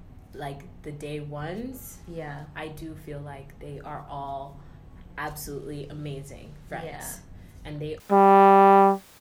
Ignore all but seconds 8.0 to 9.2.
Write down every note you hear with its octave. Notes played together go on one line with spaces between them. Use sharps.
G3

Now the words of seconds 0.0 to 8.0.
like the day ones, yeah, I do feel like they are all absolutely amazing friends. Yeah. And they